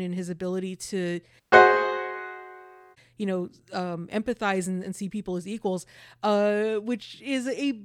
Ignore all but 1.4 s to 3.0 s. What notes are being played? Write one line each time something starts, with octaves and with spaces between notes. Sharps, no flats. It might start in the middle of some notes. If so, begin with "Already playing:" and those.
F#4 G#4 C5 D#5 F#5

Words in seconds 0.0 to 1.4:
and his ability to